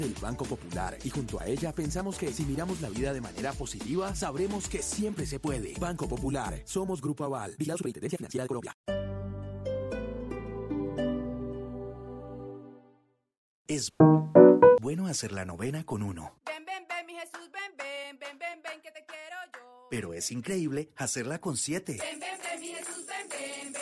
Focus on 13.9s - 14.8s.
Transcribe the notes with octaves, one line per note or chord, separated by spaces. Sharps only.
D#3
F#3 B3 D4
B4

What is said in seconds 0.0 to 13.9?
del Banco Popular y junto a ella pensamos que si miramos la vida de manera positiva, sabremos que siempre se puede. Banco Popular, somos Grupo Aval, Vigilado Superintendencia Financiera de Colombia. Es